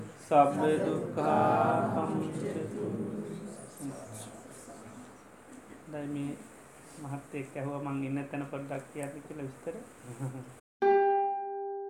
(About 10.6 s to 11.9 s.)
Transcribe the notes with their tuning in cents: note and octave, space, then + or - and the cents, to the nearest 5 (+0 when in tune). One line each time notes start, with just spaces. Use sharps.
G4 +20